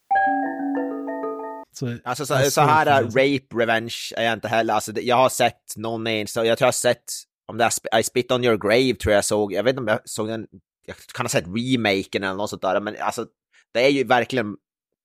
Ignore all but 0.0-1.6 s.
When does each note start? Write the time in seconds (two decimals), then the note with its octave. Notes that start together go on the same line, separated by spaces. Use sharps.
0.11 D5 G5
0.26 C#4
0.43 E4 B4 E5
0.59 C#4
0.75 E4 B4 E5
0.91 A4
1.07 E5 A5
1.23 A4
1.39 E5 A5